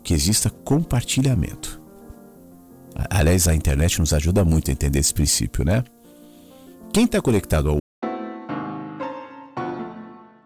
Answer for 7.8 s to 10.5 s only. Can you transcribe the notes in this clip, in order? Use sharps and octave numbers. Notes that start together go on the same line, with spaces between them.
A3 B3 C4 E4 F#4
D#2 G#2 C3
C#4 C5 C#5 A5 A#5
D2 B2 F3 F#5 C#6
A3